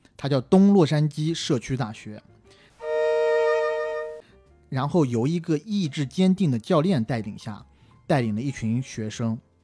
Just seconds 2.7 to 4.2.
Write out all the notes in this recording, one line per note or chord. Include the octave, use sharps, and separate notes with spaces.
A#4 D#5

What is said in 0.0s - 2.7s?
它叫东洛杉矶社区大学。